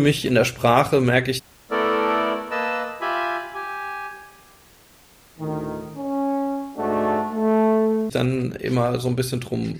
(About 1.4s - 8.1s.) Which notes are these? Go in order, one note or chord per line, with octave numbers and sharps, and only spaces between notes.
A3 B3 E4 A4 A#4 D5
A#3 B4 D#5 A5 E6
F4 G4 E5 G#5 B5
G4 G#5
D2 A2 D#3
C#4
G#2 G#3 A3 D4 F#4
A3